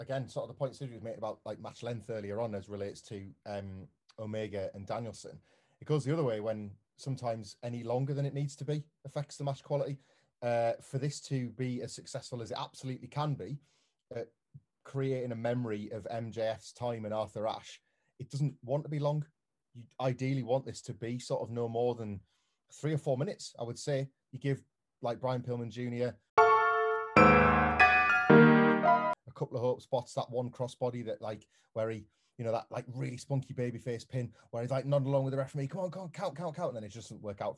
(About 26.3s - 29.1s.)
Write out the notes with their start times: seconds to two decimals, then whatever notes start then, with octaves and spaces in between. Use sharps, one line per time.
26.38 A4 F5 A5 C#6 F6
27.16 D#2 G#2 B4 C5 E6 D7
27.80 F#5 D6 G#6 A6 B6 D#7
28.09 F6
28.29 D#3 G3 A#3
28.83 D#5 F5 B5